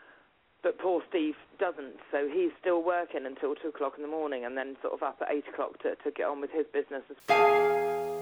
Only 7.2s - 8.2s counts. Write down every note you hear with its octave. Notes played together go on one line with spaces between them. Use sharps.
E2 G#4 F5 G#5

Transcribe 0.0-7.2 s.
But poor Steve doesn't, so he's still working until two o'clock in the morning, and then sort of up at eight o'clock to, to get on with his business as